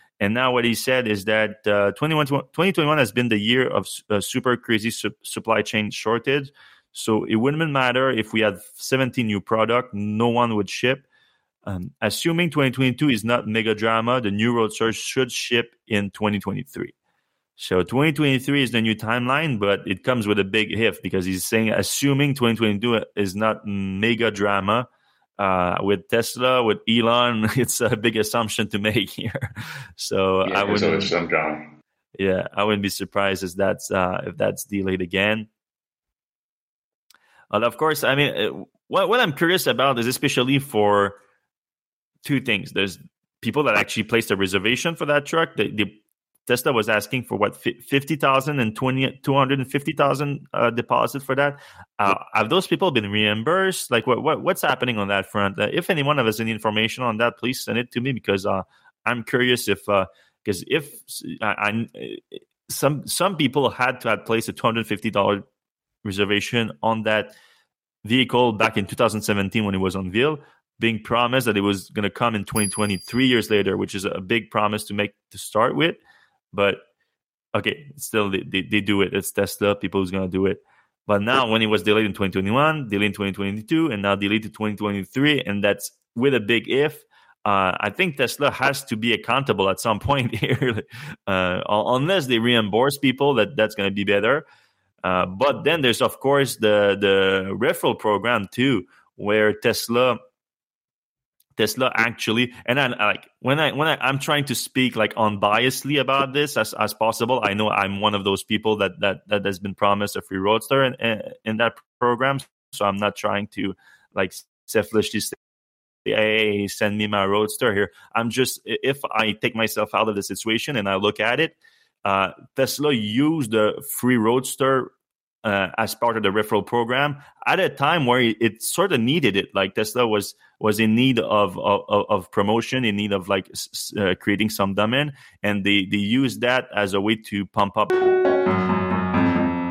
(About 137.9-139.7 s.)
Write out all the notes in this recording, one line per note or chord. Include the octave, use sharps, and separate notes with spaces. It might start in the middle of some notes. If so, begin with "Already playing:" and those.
Already playing: F#4
F#4
C#4
F#2
F#2
F#2
F2
F2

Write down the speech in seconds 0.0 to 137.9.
And now what he said is that 2021 has been the year of super crazy su- supply chain shortage. So it wouldn't matter if we had 17 new product, no one would ship um, assuming 2022 is not mega drama, the new Roadster should ship in 2023. So 2023 is the new timeline, but it comes with a big if because he's saying assuming 2022 is not mega drama uh, with Tesla, with Elon, it's a big assumption to make here. So yeah, I wouldn't. Some drama. Yeah, I wouldn't be surprised if that's uh, if that's delayed again. And of course, I mean, uh, what what I'm curious about is especially for two things. There's people that actually placed a reservation for that truck. The, the Tesla was asking for what 50,000 and 20, 250,000 uh, deposit for that. Uh, have those people been reimbursed? Like what, what what's happening on that front? Uh, if anyone has any information on that, please send it to me because uh, I'm curious if because uh, if I, I, some some people had to have placed a 250 dollar reservation on that vehicle back in 2017 when it was unveiled being promised that it was going to come in 2020, three years later, which is a big promise to make to start with. But okay, still they, they, they do it. It's Tesla, people who's going to do it. But now, when it was delayed in 2021, delayed in 2022, and now delayed to 2023, and that's with a big if. Uh, I think Tesla has to be accountable at some point here, uh, unless they reimburse people. That that's going to be better. Uh, but then there's of course the the referral program too, where Tesla Tesla actually, and I like when I when I, I'm trying to speak like unbiasedly about this as, as possible. I know I'm one of those people that that that has been promised a free roadster in, in, that program, so I'm not trying to like selfishly say, "Hey, send me my roadster here." I'm just if I take myself out of the situation and I look at it, uh, Tesla used the free roadster uh, as part of the referral program at a time where it, sort of needed it. Like Tesla was was in need of of, of promotion, in need of like uh, creating some domain, and they they used that as a way to pump up